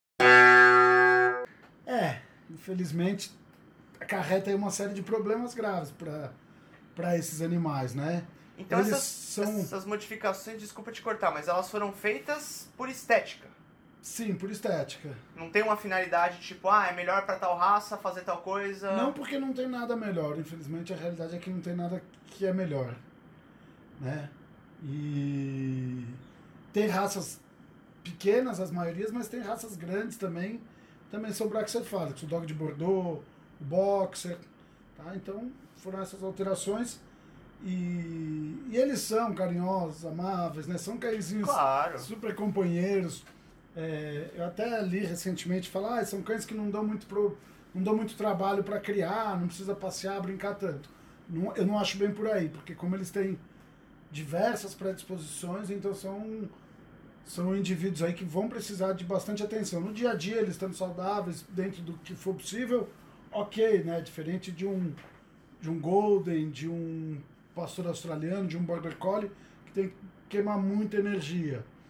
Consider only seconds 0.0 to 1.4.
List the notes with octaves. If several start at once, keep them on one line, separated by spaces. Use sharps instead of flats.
B2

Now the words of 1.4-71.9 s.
É, infelizmente acarreta aí uma série de problemas graves para esses animais, né? Então Eles essas, são- essas modificações, desculpa te cortar, mas elas foram feitas por estética. Sim, por estética. Não tem uma finalidade tipo, ah, é melhor pra tal raça fazer tal coisa. Não porque não tem nada melhor, infelizmente a realidade é que não tem nada que é melhor, né? E tem raças pequenas, as maiorias, mas tem raças grandes também, também são braquicefálicos, o dog de Bordeaux, o boxer, tá? Então foram essas alterações e, e eles são carinhosos, amáveis, né? São cãezinhos Claro. super companheiros. É, eu até li recentemente falar, ah, são cães que não dão muito, pro, não dão muito trabalho para criar, não precisa passear, brincar tanto. Não- eu não acho bem por aí, porque como eles têm diversas predisposições, então são, são indivíduos aí que vão precisar de bastante atenção. No dia a dia, eles estando saudáveis, dentro do que for possível, ok, né? Diferente de um, de um Golden, de um pastor australiano, de um Border Collie, que tem que queimar muita energia.